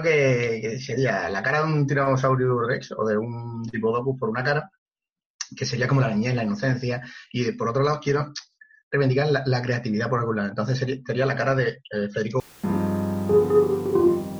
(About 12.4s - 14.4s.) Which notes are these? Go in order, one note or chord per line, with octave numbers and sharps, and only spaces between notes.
G2 F3 G#3 C4 D#4
D3 F3 B3 G#4
G#4
G4
G4
F2 D#3 G3 F4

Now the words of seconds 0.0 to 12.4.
que, que sería la cara de un Tyrannosaurus Rex o de un Diplodocus por una cara, que sería como la niñez, la inocencia, y por otro lado quiero reivindicar la, la creatividad por algún lado. Entonces sería, sería la cara de eh, Federico